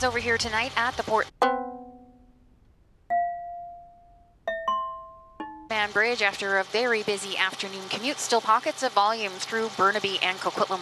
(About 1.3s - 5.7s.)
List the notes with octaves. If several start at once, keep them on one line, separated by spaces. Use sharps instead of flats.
B3 C4
F5
E5
C6
D#4